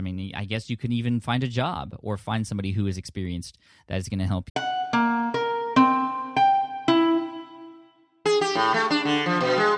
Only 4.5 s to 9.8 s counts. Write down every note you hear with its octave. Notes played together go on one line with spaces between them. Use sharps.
F#5
A#3
A#4
C4
G5
E4
G#4
G4
A2
A3
D4
D3
F3
B2
G#3